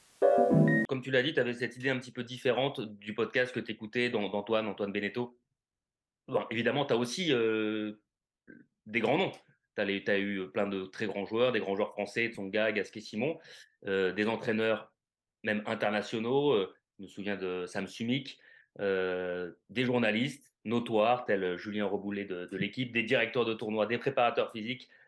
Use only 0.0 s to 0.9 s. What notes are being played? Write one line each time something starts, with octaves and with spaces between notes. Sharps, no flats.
G4 B4 C#5 D5 F5
B3
D#3 G3 A3 C4 E4
A#6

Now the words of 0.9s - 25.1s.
Comme tu l'as dit, tu avais cette idée un petit peu différente du podcast que tu écoutais d'Antoine, Antoine Beneteau. évidemment, tu as aussi euh, des grands noms. Tu as, eu plein de très grands joueurs, des grands joueurs français, Tsonga, Gasquet Simon, euh, des entraîneurs même internationaux. Euh, je me souviens de Sam Sumik, des journalistes notoires tels Julien Reboulet de, de l'équipe, des directeurs de tournoi, des préparateurs physiques,